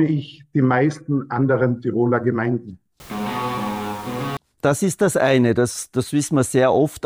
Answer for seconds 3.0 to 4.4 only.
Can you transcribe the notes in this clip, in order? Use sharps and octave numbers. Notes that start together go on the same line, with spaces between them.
G#2
B2
G#2
B2
C#3